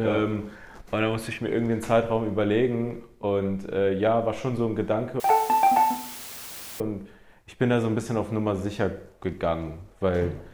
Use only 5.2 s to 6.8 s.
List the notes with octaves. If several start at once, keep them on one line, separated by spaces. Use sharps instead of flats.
G5
A4 F#5 A5
B3 A5
G5
B3
F#5 A5
B3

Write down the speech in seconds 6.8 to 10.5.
Und ich bin da so ein bisschen auf Nummer sicher gegangen. Weil,